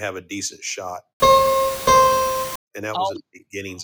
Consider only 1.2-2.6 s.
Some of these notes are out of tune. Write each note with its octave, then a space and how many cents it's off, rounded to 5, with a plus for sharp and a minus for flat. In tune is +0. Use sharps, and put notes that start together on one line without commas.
C5 +40
C5 +0